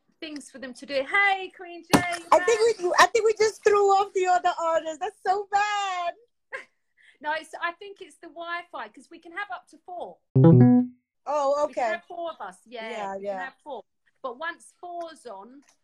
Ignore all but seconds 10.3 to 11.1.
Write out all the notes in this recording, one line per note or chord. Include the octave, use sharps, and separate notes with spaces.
C3
E3
B2
B3